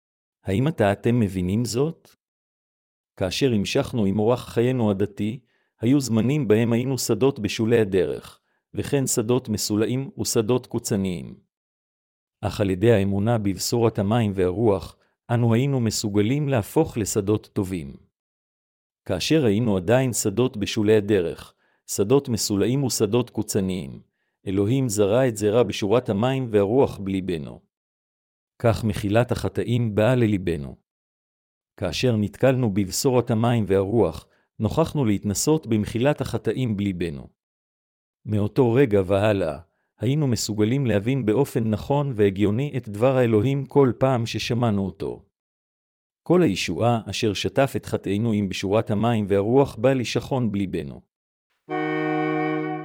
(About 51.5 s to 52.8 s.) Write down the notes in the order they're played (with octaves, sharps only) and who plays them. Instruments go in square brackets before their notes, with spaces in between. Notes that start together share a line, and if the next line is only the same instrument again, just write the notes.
[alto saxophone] D#3 [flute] F#4